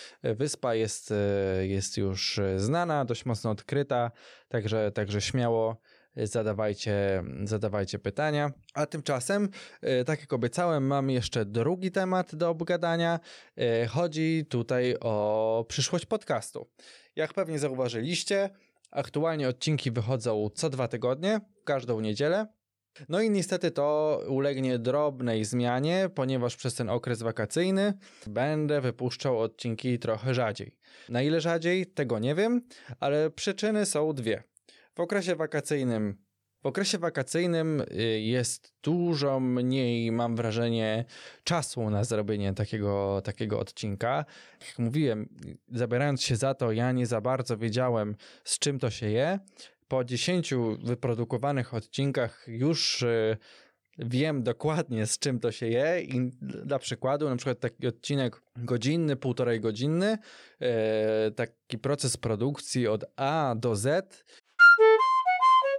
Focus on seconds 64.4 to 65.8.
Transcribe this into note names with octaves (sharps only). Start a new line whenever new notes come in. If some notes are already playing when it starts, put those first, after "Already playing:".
F6
A4
C6
F#5
C6
C#5